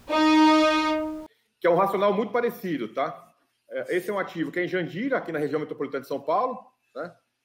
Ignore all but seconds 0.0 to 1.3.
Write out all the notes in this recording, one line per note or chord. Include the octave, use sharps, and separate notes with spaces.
D#4